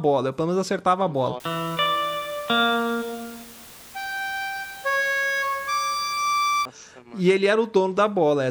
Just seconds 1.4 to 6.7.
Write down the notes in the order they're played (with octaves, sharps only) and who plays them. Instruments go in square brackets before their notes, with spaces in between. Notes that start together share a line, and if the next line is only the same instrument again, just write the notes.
[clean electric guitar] E3
D5
A#3
[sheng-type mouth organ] G5
C#5
D6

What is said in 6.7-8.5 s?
Nossa. E ele era o dono da bola, às